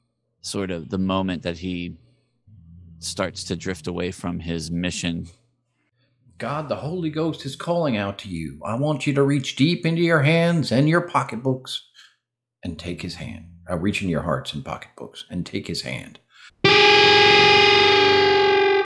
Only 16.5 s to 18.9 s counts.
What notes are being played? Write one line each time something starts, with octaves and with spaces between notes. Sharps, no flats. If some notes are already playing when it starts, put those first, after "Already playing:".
G4 G#4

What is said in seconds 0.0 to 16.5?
sort of the moment that he starts to drift away from his mission. God, the Holy Ghost is calling out to you. I want you to reach deep into your hands and your pocketbooks and take his hand. Uh, reach into your hearts and pocketbooks and take his hand.